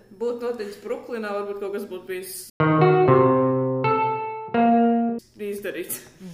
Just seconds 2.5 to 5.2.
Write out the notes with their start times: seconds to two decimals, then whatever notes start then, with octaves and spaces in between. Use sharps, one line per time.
2.60 D#3
2.81 F#4
3.08 C3
3.84 A4
4.54 A#3